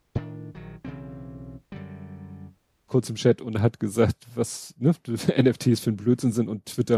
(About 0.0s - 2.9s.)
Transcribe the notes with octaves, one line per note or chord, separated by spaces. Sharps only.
A2 D#3 D4
A#1 D#3 F#3
B1 C#3 E3 C4
F#2 D3 G3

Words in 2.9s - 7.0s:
kurz im Chat und hat gesagt, was ne, NFTs für ein Blödsinn sind und Twitter